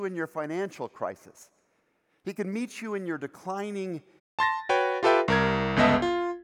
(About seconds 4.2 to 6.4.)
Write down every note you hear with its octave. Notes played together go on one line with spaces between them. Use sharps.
A5 C6 A6 A#6
F#4 B4 C#5 G5
F4 G4 A4 B4 E5 G5
C2 A#4 G#6
G1 C#2 B3 D#5 E5 A5
F4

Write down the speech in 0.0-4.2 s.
in your financial crisis. He can meet you in your declining